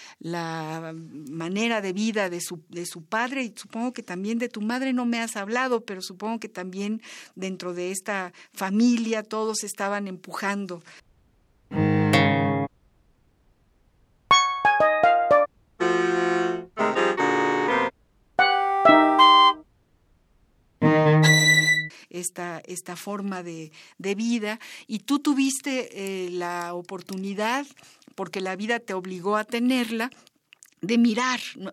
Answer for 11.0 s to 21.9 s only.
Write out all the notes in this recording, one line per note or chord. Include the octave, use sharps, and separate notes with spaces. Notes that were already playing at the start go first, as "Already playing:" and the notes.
G#2 D#3
C#3
C#6
G#5
D#5
F5
D5
F3 A3 F#4
C3 D#3 G#3 A3
F3 G3 C4 D#4 G4 G#4
A#2 D3 D#4 F#4 G#4
F#2 C3 A#3 B3 C5
G4 F#5
D#4 E5
C6
D#3
B6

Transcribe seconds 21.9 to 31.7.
esta, esta forma de, de vida tú tuviste eh, la oportunidad, porque la vida te obligó a tenerla, de mirar